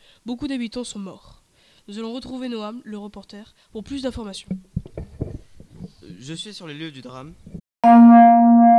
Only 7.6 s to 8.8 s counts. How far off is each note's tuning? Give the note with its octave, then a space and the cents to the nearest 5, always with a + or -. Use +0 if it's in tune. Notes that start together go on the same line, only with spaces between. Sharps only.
A#3 +15 F5 +0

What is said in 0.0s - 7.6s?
Beaucoup d'habitants sont morts. Nous allons retrouver Noam, le reporter, pour plus d'informations. Je suis sur les lieux du drame.